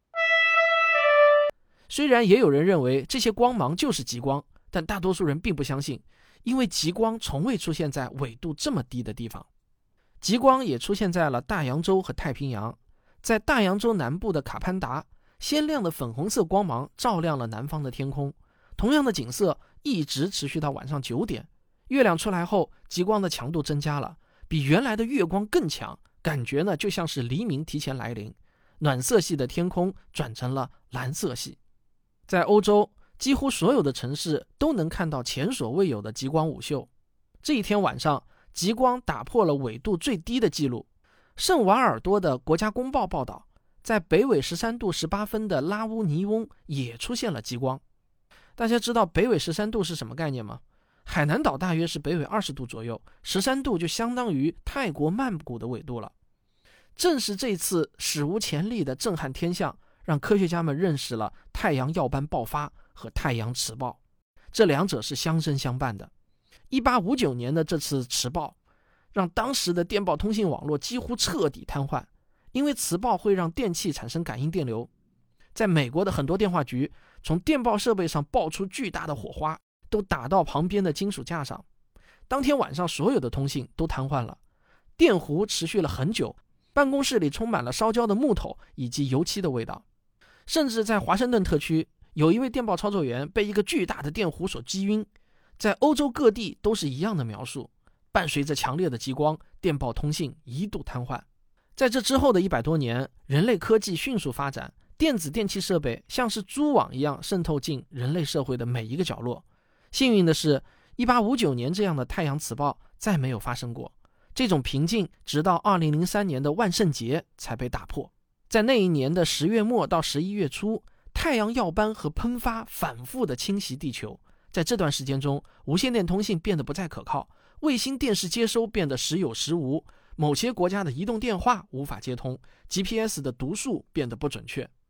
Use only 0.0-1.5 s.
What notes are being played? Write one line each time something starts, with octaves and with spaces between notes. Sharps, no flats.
E5
E5
D5